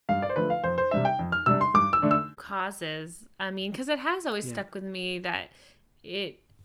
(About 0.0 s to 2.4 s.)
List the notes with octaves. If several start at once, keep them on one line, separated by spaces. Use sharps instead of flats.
G2 F5
D5
C5
D3 F3 A3 B4
F5
F2 C5
C5
C3 G3 D4 E5
G5
F2
F6
C3 G3 D4 E6
C6
G2 D6
E6
D3 A3 D4
E6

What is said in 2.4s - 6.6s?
causes. I mean, because it has always yeah. stuck with me that it